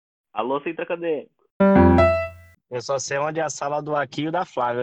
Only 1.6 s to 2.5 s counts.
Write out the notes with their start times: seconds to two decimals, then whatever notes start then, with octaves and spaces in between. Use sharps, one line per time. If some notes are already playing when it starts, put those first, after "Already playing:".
Already playing: G3
1.75 F2
1.98 E5